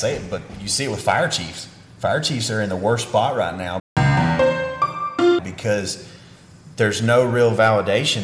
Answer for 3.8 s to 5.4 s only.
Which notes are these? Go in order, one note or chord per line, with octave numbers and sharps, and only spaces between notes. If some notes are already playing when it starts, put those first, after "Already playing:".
C#2
E2
C5
D6
F4